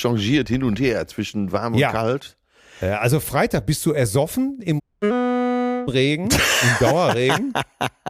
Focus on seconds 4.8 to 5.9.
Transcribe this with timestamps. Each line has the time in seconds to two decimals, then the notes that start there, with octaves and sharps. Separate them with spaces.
5.02 G#3
5.11 B3